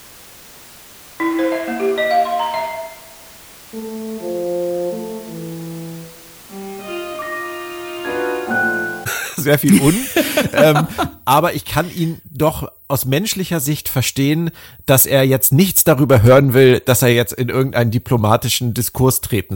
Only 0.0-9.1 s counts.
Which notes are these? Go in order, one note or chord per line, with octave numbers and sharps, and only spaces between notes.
E4
C5
E5
A#3
G4
D#5
F5
C6
A#5
E5
A3
F3
A3
E3
G3
F4 D#5
D#4 F4 D6 A#6
D4 F#4 B4 G#6
A#2 F3 A3 F#5 G5 F#6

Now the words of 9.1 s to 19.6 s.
sehr viel un. ähm, aber ich kann ihn doch aus menschlicher Sicht verstehen, dass er jetzt nichts darüber hören will, dass er jetzt in irgendeinen diplomatischen Diskurs treten